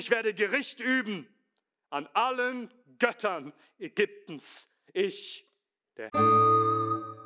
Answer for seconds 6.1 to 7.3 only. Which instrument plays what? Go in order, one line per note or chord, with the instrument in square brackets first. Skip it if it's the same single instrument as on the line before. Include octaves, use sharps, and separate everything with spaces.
[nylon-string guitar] A2 D4 [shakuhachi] D#6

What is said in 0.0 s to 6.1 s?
ich werde Gericht üben an allen Göttern Ägyptens. Ich, der